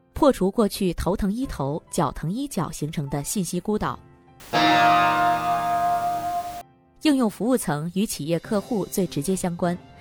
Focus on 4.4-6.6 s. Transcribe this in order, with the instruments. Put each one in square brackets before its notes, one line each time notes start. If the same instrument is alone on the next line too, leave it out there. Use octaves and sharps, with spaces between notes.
[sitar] A#2 E3 D#4 [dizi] F5